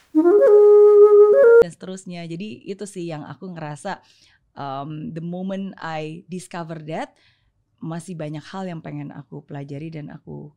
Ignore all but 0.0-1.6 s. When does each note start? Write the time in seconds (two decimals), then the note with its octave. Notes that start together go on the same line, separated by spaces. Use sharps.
0.15 D#4
0.23 F4
0.31 G#4
0.40 C#5
0.47 G#4
1.33 C#5
1.44 A#4